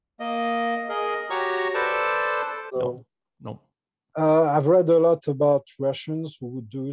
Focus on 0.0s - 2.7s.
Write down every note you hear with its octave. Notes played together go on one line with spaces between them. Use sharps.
A#3 D#5
G#4 A#4 D#5
F#4 G4 C#5 A#5 C#6
A4 B4 C5 D5 A5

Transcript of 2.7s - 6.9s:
no. no. Uh, I've read a lot about Russians who would do